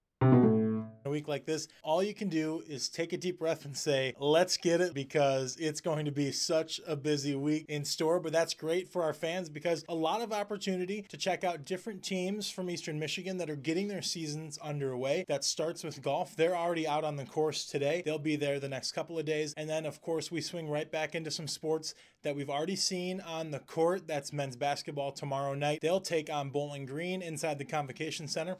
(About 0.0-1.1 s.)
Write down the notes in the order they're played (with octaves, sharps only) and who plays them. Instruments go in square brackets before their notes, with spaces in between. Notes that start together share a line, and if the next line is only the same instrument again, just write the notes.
[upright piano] C3
B2
A2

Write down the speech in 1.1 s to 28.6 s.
a week like this, all you can do is take a deep breath and say, let's get it because it's going to be such a busy week in store. But that's great for our fans because a lot of opportunity to check out different teams from Eastern Michigan that are getting their seasons underway. That starts with golf. They're already out on the course today, they'll be there the next couple of days. And then, of course, we swing right back into some sports that we've already seen seen on the court. That's men's basketball tomorrow night. They'll take on Bowling Green inside the Convocation Center.